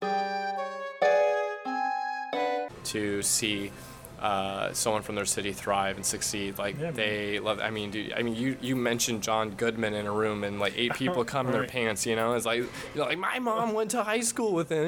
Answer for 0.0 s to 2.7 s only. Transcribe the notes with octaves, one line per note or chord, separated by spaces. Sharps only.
G3 G#4 G5
C#5
G#4 B4 D5 F#5
C4 G#5
D4 B4 F#5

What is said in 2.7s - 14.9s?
to see uh, someone from their city thrive and succeed. Like Yeah, man. they love. I mean, dude. I mean, you you mentioned John Goodman in a room and like eight people come in their pants. You know, it's like you know, like my mom went to high school with him.